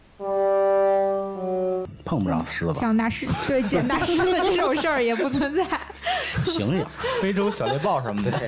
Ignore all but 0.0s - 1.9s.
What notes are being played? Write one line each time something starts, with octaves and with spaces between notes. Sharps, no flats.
G3
F#3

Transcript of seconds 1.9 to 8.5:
碰不上狮子，像大狮对捡大狮子这种事儿也不存在。行呀。非洲小猎豹什么的。